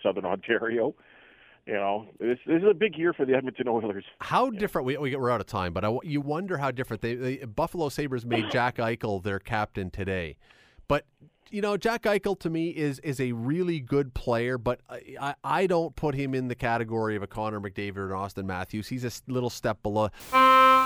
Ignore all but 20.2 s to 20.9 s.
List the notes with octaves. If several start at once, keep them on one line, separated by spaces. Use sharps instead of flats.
C4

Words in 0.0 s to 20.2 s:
Southern Ontario. You know, this, this is a big year for the Edmonton Oilers. How different? We, we we're out of time, but I, you wonder how different they, they Buffalo Sabres made Jack Eichel their captain today, but you know, Jack Eichel to me is is a really good player, but I, I don't put him in the category of a Connor McDavid or an Auston Matthews. He's a little step below.